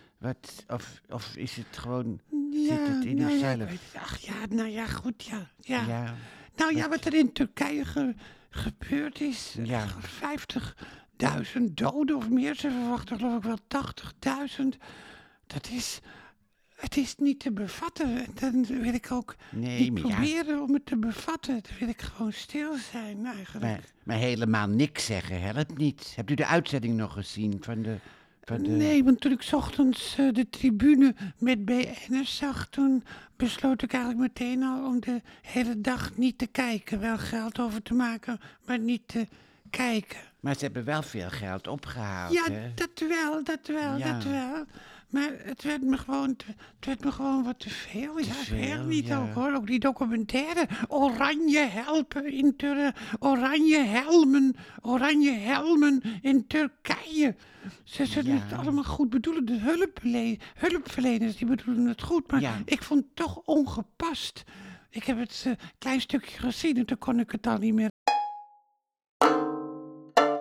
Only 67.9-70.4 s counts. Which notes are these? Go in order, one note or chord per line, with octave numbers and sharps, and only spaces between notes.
G#5
D3 D#3 C4
D3 D5 F5